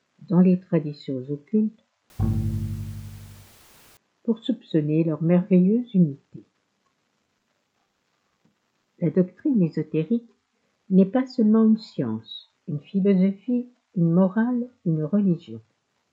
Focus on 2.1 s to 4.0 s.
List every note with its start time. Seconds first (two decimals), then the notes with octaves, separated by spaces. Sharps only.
2.20 G1 A2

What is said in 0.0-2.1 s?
dans les traditions occultes